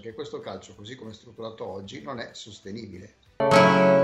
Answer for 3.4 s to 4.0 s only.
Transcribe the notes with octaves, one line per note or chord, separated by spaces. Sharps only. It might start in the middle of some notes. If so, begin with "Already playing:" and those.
Already playing: C#3 A3 D5
F#3 C#4 E4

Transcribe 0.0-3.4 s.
è che questo calcio, così come è strutturato oggi, non è sostenibile.